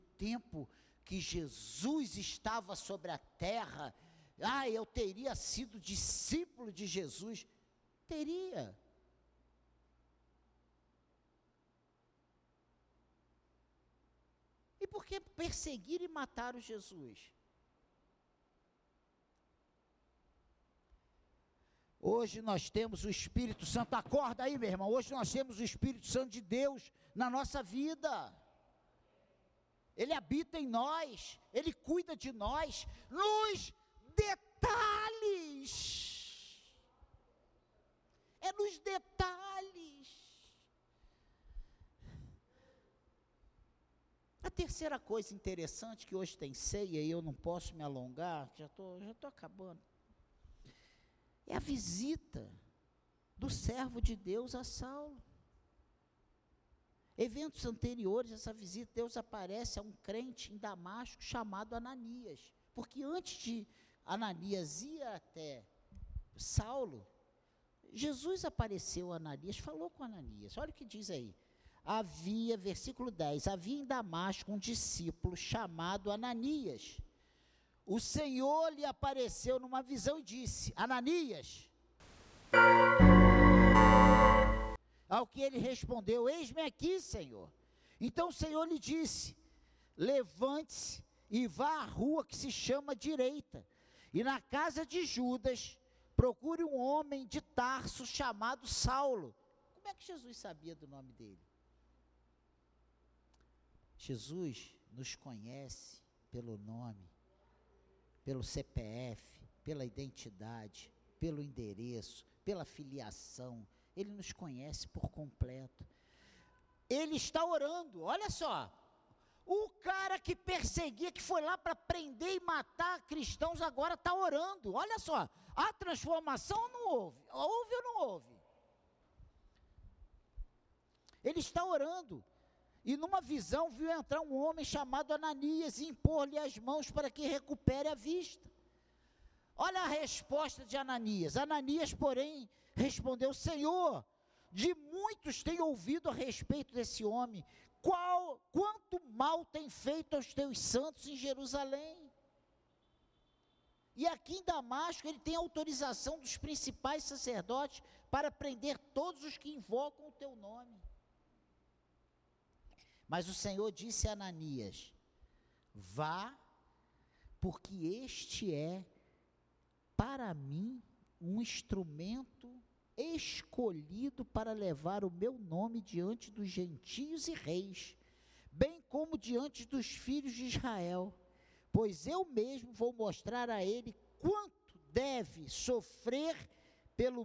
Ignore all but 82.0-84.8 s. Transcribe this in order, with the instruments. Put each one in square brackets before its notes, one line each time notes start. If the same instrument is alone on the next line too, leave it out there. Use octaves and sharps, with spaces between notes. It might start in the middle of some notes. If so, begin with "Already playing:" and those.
[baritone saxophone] A#2 [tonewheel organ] C5 C#5 B5 [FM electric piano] A#5 F6 F#6 [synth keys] D7
[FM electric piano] G1 [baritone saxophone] A#2 [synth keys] F#3 D4
[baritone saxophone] A2